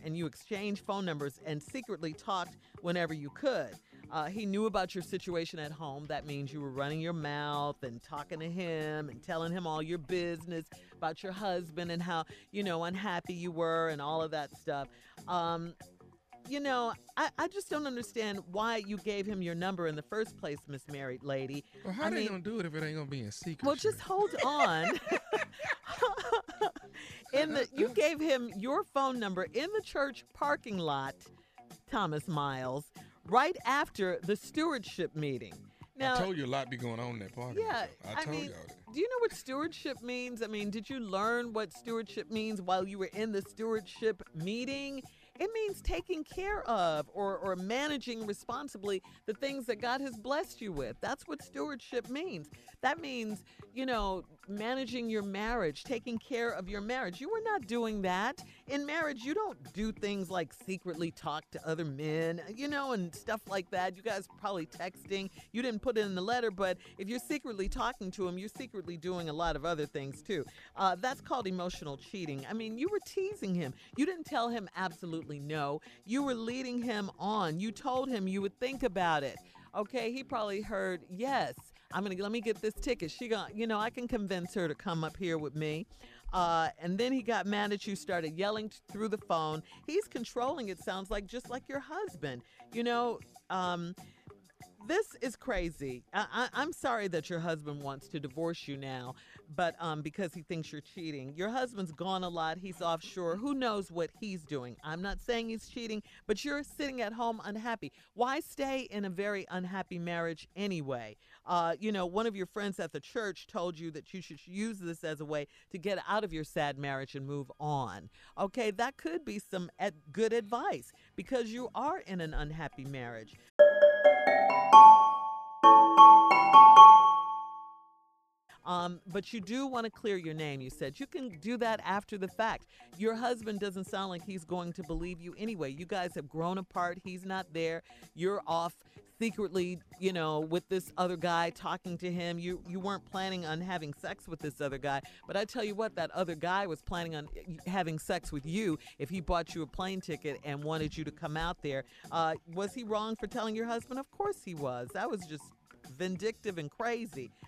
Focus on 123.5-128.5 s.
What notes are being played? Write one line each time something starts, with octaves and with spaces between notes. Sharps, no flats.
D5
D5
D5 F#5
E5 G5
G5 B5
A5 C#6
E4 A4 C#5 A5 C#6
A5 C#6
G5 B5
A5 C#6
A5 C#6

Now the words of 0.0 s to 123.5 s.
and you exchange phone numbers and secretly talked whenever you could. Uh, he knew about your situation at home. That means you were running your mouth and talking to him and telling him all your business about your husband and how, you know, unhappy you were and all of that stuff. Um, you know, I, I just don't understand why you gave him your number in the first place, Miss Married Lady. Well, how I they mean, gonna do it if it ain't gonna be in secret? well, just hold on. in the you gave him your phone number in the church parking lot, Thomas Miles, right after the stewardship meeting. Now, I told you a lot be going on in that party. yeah, I I told mean, y'all that. do you know what stewardship means? I mean, did you learn what stewardship means while you were in the stewardship meeting? It means taking care of or, or managing responsibly the things that God has blessed you with. That's what stewardship means. That means, you know, managing your marriage, taking care of your marriage. You were not doing that. In marriage, you don't do things like secretly talk to other men, you know, and stuff like that. You guys probably texting. You didn't put it in the letter, but if you're secretly talking to him, you're secretly doing a lot of other things too. Uh, that's called emotional cheating. I mean, you were teasing him. You didn't tell him absolutely no. You were leading him on. You told him you would think about it. Okay, he probably heard, yes, I'm gonna let me get this ticket. She got, you know, I can convince her to come up here with me. Uh, and then he got mad at you, started yelling t- through the phone. He's controlling. It sounds like just like your husband. You know, um, this is crazy. I, I'm sorry that your husband wants to divorce you now, but um, because he thinks you're cheating. Your husband's gone a lot. He's offshore. Who knows what he's doing? I'm not saying he's cheating, but you're sitting at home unhappy. Why stay in a very unhappy marriage anyway? Uh, you know, one of your friends at the church told you that you should use this as a way to get out of your sad marriage and move on. Okay, that could be some good advice because you are in an unhappy marriage.